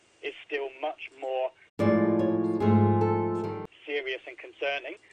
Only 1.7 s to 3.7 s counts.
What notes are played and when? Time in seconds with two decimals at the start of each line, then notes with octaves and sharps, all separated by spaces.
1.79 A2 F3 G#3 D5
2.19 C#5
2.60 G#2 F3 A3 G#4
3.01 A4
3.44 D#3 G3